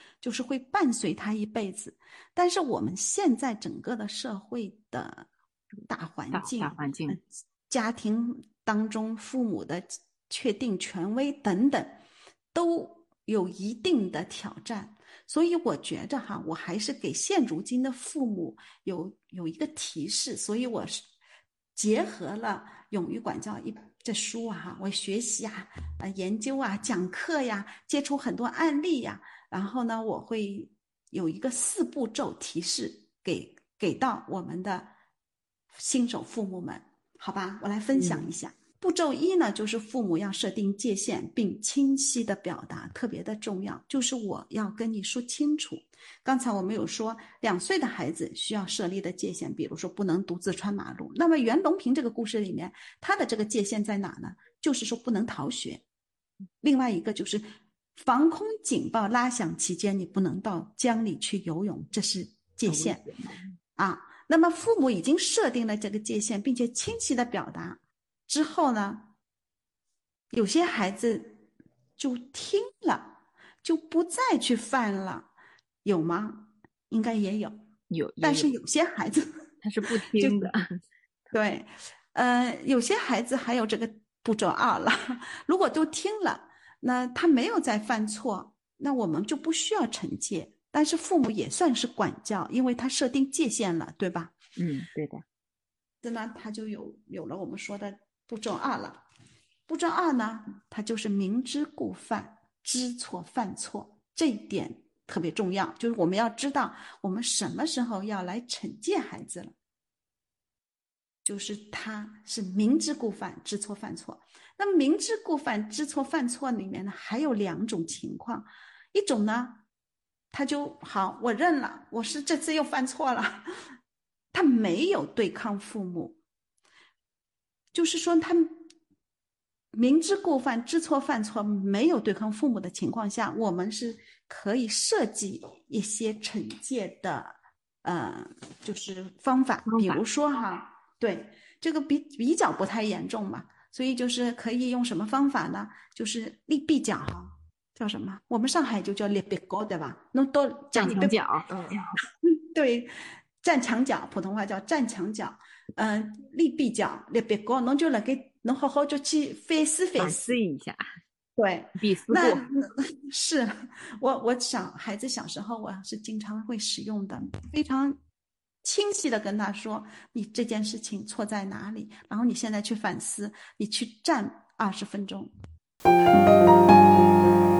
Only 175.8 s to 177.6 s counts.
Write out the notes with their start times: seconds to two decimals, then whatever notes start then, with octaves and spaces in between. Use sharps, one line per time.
175.85 F3 G5
176.06 F5
176.13 G2
176.27 D#5
176.41 F3
176.47 A#5
176.68 G2 G#5
176.96 F3
177.24 F3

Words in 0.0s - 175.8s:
就是会伴随他一辈子。但是我们现在整个的社会的大环境、大环境、家庭当中父母的。确定权威等等，都有一定的挑战，所以我觉着哈，我还是给现如今的父母有有一个提示，所以我是结合了《勇于管教》一这书啊，哈，我学习啊，呃研究啊，讲课呀，接触很多案例呀，然后呢，我会有一个四步骤提示给给到我们的新手父母们，好吧，我来分享一下。步骤一呢，就是父母要设定界限并清晰的表达，特别的重要。就是我要跟你说清楚。刚才我们有说，两岁的孩子需要设立的界限，比如说不能独自穿马路。那么袁隆平这个故事里面，他的这个界限在哪呢？就是说不能逃学。另外一个就是防空警报拉响期间，你不能到江里去游泳，这是界限啊。那么父母已经设定了这个界限，并且清晰的表达。之后呢，有些孩子就听了，就不再去犯了，有吗？应该也有，有。但是有些孩子他是不 听的，对，呃，有些孩子还有这个步骤二了。如果都听了，那他没有再犯错，那我们就不需要惩戒。但是父母也算是管教，因为他设定界限了，对吧？嗯，对的。这呢，他就有有了我们说的。步骤二了，步骤二呢，它就是明知故犯、知错犯错，这一点特别重要。就是我们要知道，我们什么时候要来惩戒孩子了，就是他是明知故犯、知错犯错。那么明知故犯、知错犯错里面呢，还有两种情况，一种呢，他就好，我认了，我是这次又犯错了，他没有对抗父母。就是说，他们明知故犯、知错犯错，没有对抗父母的情况下，我们是可以设计一些惩戒的，呃，就是方法。比如说哈，对这个比比较不太严重嘛，所以就是可以用什么方法呢？就是立壁角哈，叫什么？我们上海就叫立壁高，对吧？弄多站墙角，嗯，对。站墙角，普通话叫站墙角，嗯，立壁角，立别高，侬就辣盖，侬好好就去反思反思一下，对，必思过。是我，我想孩子小时候，我是经常会使用的，非常清晰的跟他说，你这件事情错在哪里，然后你现在去反思，你去站二十分钟，